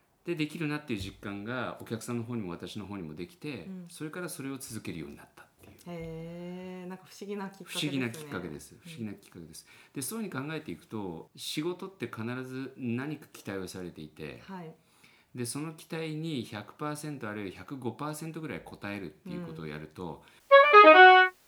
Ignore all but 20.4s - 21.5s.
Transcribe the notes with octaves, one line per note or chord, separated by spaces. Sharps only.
C#5
D5
G#4
D#4
F#4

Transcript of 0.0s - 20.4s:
でできるなっていう実感がお客さんの方にも私の方にもできて、うん。それからそれを続けるようになったっていう。へえなんか不思議なきっかけですね。不思議なきっかけです。不思議なきっかけです、でそういうふうに考えていくと仕事って必ず何か期待をされていてはい。でその期待に100%あるいは105%ぐらい応えるっていうことをやると、